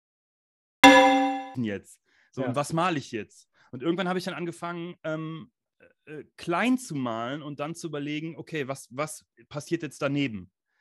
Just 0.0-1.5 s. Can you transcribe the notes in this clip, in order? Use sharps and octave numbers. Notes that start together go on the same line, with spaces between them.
C#4 C5 G5 B5